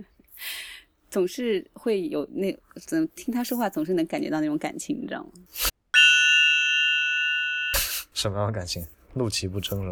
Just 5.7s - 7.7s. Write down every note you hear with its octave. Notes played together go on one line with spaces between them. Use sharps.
F#6 A6 E7 F7 G7